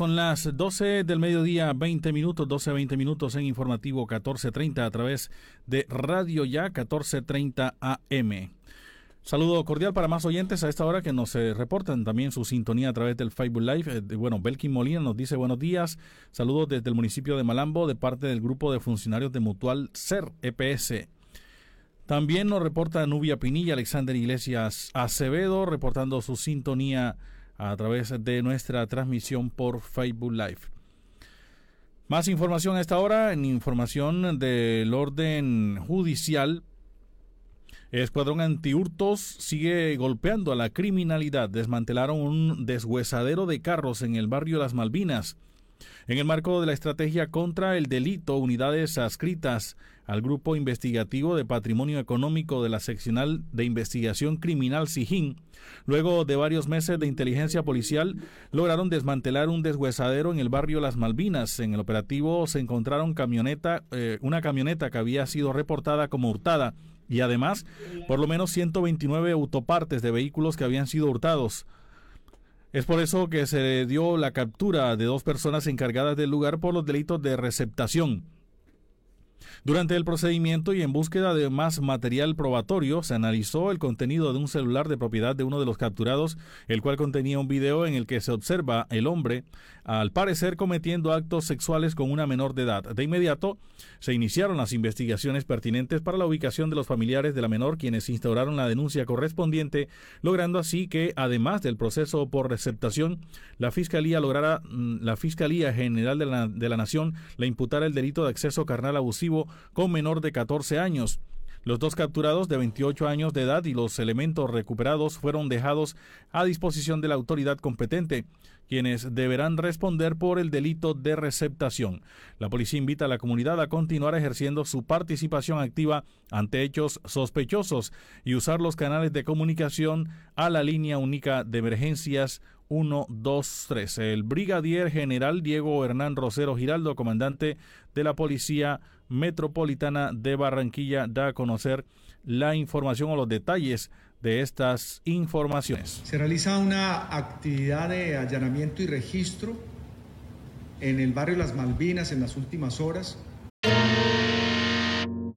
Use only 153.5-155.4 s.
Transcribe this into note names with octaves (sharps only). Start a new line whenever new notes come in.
F#2 A#2 A3 D#4 F4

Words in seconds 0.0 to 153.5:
Son las 12 del mediodía, 20 minutos, 12 a 20 minutos en informativo 1430 a través de Radio Ya 1430 AM. Saludo cordial para más oyentes a esta hora que nos eh, reportan también su sintonía a través del Facebook Live. Eh, bueno, Belkin Molina nos dice buenos días. Saludos desde el municipio de Malambo de parte del grupo de funcionarios de Mutual SER EPS. También nos reporta Nubia Pinilla, Alexander Iglesias Acevedo, reportando su sintonía a través de nuestra transmisión por Facebook Live. Más información a esta hora, en información del orden judicial. Escuadrón antihurtos sigue golpeando a la criminalidad. Desmantelaron un deshuesadero de carros en el barrio Las Malvinas. En el marco de la estrategia contra el delito, unidades adscritas al Grupo Investigativo de Patrimonio Económico de la Seccional de Investigación Criminal SIJIN, luego de varios meses de inteligencia policial, lograron desmantelar un deshuesadero en el barrio Las Malvinas. En el operativo se encontraron camioneta, eh, una camioneta que había sido reportada como hurtada y además por lo menos 129 autopartes de vehículos que habían sido hurtados. Es por eso que se dio la captura de dos personas encargadas del lugar por los delitos de receptación durante el procedimiento y en búsqueda de más material probatorio, se analizó el contenido de un celular de propiedad de uno de los capturados, el cual contenía un video en el que se observa el hombre, al parecer cometiendo actos sexuales con una menor de edad. De inmediato, se iniciaron las investigaciones pertinentes para la ubicación de los familiares de la menor, quienes instauraron la denuncia correspondiente, logrando así que, además del proceso por receptación, la Fiscalía lograra, mm, la Fiscalía General de la, de la Nación le imputara el delito de acceso carnal abusivo con menor de 14 años. Los dos capturados de 28 años de edad y los elementos recuperados fueron dejados a disposición de la autoridad competente, quienes deberán responder por el delito de receptación. La policía invita a la comunidad a continuar ejerciendo su participación activa ante hechos sospechosos y usar los canales de comunicación a la línea única de emergencias 123. El brigadier general Diego Hernán Rosero Giraldo, comandante de la Policía Metropolitana de Barranquilla, da a conocer la información o los detalles de estas informaciones. Se realiza una actividad de allanamiento y registro en el barrio Las Malvinas en las últimas horas.